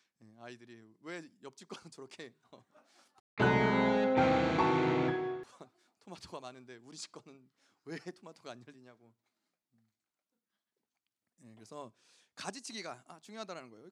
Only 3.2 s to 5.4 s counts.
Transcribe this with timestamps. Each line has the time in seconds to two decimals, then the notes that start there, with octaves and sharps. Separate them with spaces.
3.40 C2 F#3 G#3 A3 F#6
3.72 C4
4.17 D#1 C3 D#3 E3 G5 F6
4.59 F#4 A5 A#5 C#6
5.08 G#6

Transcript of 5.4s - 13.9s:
토마토가 많은데 우리 집 거는 왜 토마토가 안 열리냐고. 예, 그래서 가지치기가 아, 중요하다는 거예요.